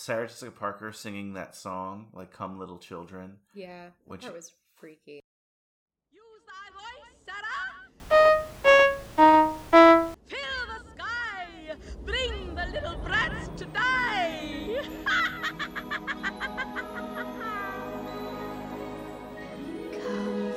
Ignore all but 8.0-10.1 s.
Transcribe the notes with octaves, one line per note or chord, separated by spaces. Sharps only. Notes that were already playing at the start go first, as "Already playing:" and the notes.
D#5
C#5
D#4
E4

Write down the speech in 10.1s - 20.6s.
fill the sky, bring the little brats to die. Come,